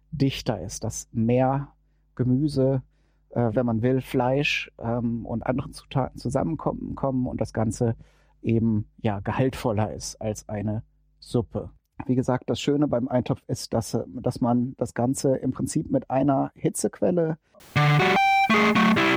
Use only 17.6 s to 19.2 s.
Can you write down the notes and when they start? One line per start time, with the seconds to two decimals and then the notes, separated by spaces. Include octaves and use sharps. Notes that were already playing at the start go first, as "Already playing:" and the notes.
17.76 D3
18.00 G3 F#4
18.16 G5
18.50 A3 G#4
18.76 F#3 A3
18.97 G3 E4